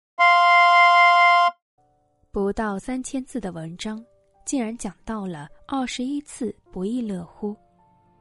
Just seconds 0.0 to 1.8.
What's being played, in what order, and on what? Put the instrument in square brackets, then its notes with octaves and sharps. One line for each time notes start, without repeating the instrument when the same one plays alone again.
[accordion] F5 C6